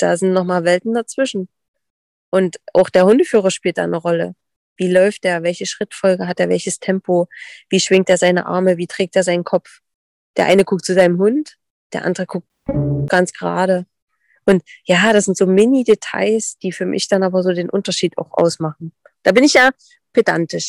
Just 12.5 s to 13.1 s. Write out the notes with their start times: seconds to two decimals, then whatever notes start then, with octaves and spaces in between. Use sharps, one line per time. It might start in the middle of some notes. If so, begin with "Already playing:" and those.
12.69 C#4
12.74 D2 C#3 D4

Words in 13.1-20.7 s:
ganz gerade. Und ja, das sind so Mini-Details, die für mich dann aber so den Unterschied auch ausmachen. Da bin ich ja pedantisch,